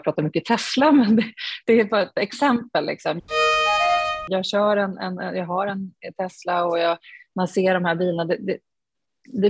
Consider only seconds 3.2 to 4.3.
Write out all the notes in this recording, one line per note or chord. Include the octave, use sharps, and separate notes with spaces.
A#4 D#5
G#5
F5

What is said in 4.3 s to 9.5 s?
Jag, kör en, en, jag har en Tesla och jag, man ser de här bilarna. Det, det, det